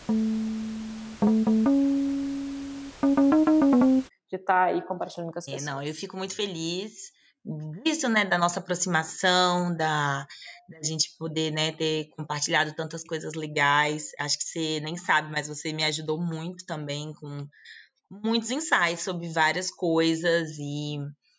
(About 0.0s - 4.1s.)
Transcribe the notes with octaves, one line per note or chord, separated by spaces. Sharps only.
A3
G#3
A3
A3
C#4
C#4
C#4
D#4
D#4
C#4
B3
C4